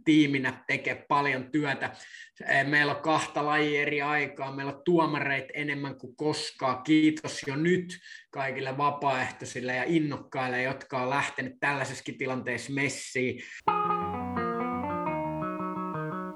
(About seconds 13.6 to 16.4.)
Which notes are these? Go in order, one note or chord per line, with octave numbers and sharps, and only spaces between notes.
F3 G#4
F3
G#4
F#2
B3
F#2
F3 A#3
F3
B3
F#2
D4
F3
D#2 D#4
D#2
F#3
F#3
F#3
D#3
F#3